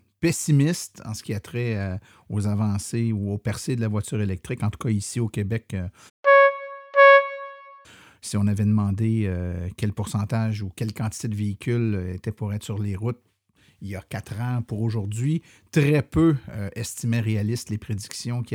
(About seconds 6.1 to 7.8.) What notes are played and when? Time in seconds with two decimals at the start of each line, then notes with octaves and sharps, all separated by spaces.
6.26 C#5
6.96 C#5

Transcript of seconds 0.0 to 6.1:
pessimiste en ce qui a trait euh, aux avancées ou aux percées de la voiture électrique. En tout cas, ici au Québec,